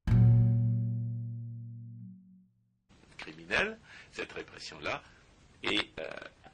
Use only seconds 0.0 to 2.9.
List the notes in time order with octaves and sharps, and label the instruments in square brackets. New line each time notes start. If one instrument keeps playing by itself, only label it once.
[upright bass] A#2 F#3